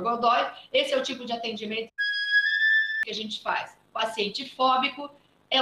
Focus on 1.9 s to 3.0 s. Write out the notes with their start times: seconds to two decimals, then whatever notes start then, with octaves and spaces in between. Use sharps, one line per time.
1.99 G#6
2.45 A6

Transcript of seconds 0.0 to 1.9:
Godoy, esse é o tipo de atendimento